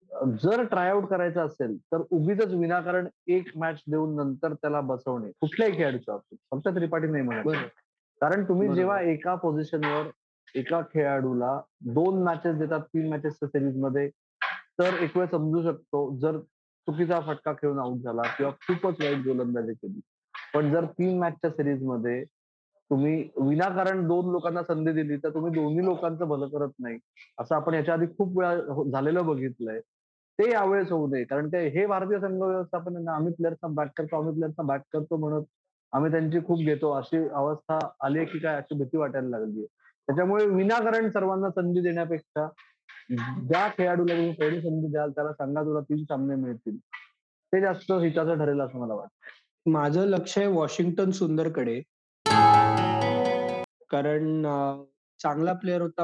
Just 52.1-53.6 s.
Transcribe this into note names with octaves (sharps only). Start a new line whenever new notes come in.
A2 G#4 A4
A2
F#3
B3
B3
B3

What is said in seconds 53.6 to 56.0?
कारण चांगला प्लेअर होता.